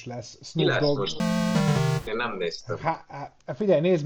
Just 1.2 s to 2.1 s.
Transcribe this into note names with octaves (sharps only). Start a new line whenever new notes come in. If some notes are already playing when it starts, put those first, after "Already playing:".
Already playing: F3 A3
D#3 G3
D3
C3 D#3